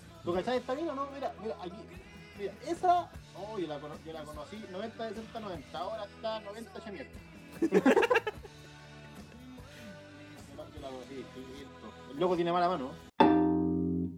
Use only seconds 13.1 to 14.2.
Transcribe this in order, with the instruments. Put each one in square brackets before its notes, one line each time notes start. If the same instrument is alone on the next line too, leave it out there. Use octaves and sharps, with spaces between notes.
[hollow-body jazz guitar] F2 D#4 G4 A5